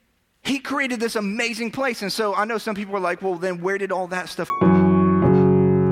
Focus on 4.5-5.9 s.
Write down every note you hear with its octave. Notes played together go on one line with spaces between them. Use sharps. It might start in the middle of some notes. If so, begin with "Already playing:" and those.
Already playing: C#6
F#2 E3
F#2 C#3 F#3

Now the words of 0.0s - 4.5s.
He created this amazing place. And so I know some people are like, well, then where did all that stuff